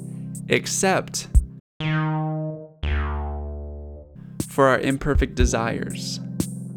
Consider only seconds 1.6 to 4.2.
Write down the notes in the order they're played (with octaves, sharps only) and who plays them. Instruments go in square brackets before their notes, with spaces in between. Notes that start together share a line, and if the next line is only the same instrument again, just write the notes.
[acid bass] D#3
D2